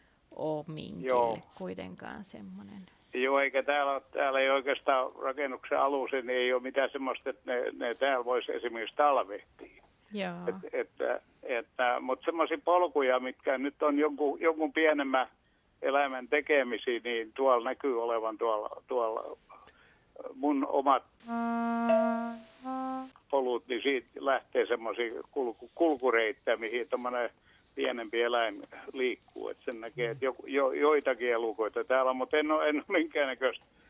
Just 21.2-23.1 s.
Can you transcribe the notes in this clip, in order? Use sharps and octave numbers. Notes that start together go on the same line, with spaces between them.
A#3
E5
C4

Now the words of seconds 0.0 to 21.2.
ole minkille Joo. kuitenkaan semmoinen. Joo, eikä täällä, täällä ei oikeastaan rakennuksen alusi, niin ei ole mitään semmoista, että ne, ne täällä voisi esimerkiksi talvehtia. Joo. Et, että, että, mutta semmoisia polkuja, mitkä nyt on jonkun, jonkun pienemmän eläimen tekemisiä, niin tuolla näkyy olevan tuolla, tuolla mun omat